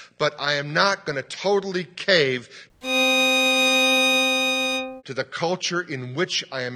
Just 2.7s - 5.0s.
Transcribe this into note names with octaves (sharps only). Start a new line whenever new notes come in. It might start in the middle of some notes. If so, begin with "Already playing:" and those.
C4 D#6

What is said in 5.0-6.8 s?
to the culture in which I am